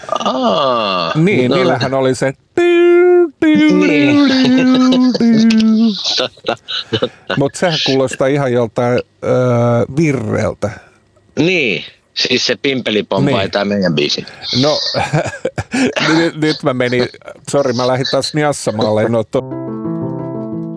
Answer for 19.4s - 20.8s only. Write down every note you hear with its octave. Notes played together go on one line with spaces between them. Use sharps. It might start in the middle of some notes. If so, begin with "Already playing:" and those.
Already playing: C3
E4
A3
E3
C3
E4
A3
E3